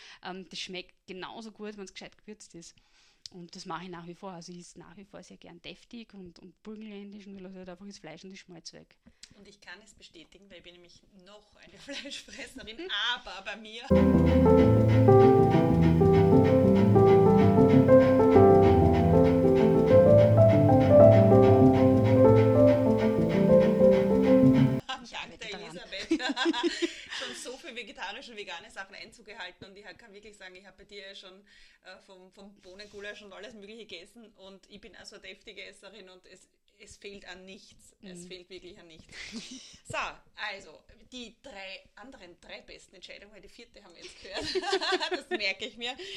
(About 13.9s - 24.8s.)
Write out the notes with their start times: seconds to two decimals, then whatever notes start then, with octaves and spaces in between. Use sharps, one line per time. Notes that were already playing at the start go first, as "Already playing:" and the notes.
Already playing: E2 G3 C5
13.98 C4
14.14 E2
14.30 C4
14.45 C4 A4
14.60 A2
14.77 A2
14.92 C4
15.08 C3 G4
15.23 C3 A4
15.38 E3
15.54 E3
15.70 E2
15.86 E3
16.01 G2 G4
16.16 G2
16.32 C3 A4
16.48 C4
16.63 G3
16.78 A2
16.94 E3 G4
17.10 G3
17.26 G3 A4
17.41 G2
17.57 C3 A4
17.73 C3
17.88 C4 C5
18.03 C4
18.19 C4 A4
18.35 G2 G4
18.51 E3
18.66 E2
18.81 E3
18.97 A3
19.12 C4 A4
19.28 C4
19.43 E3 G4
19.60 A3
19.74 E3 A4
19.90 G2 C5
20.06 A2 D5
20.21 A2
20.37 G2 E5
20.53 D3
20.68 C4 G5
20.84 G2
20.90 D5
20.99 A2 E5
21.15 G3
21.30 C4 G4
21.47 G2
21.61 C3
21.77 C4
21.93 A2
22.08 C4
22.16 C5
22.24 A2 A4
22.39 C4
22.55 C4 D5
22.71 C4
22.86 A3
23.02 A3
23.18 E3
23.34 G3
23.48 A3 C5
23.65 A3
23.79 G3 C5
23.96 G3
24.10 C4 A4
24.26 C4
24.43 C3
24.58 C3